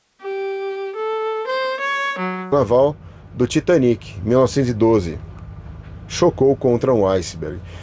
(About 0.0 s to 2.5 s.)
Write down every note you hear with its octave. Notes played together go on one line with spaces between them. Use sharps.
G4
A4
C5
C#5
F#3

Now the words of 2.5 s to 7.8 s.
naval do Titanic, 1912. Chocou contra um iceberg.